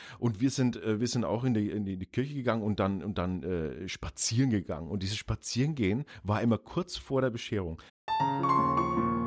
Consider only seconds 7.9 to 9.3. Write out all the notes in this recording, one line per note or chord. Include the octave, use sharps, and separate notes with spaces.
A5
C#3 A#5
F3 C#6
C6
D#2
F3 C#6
A#2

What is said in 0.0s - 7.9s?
und wir sind, äh, wir sind auch in die, in die Kirche gegangen und dann, und dann äh, spazieren gegangen. Und dieses Spazierengehen war immer kurz vor der Bescherung.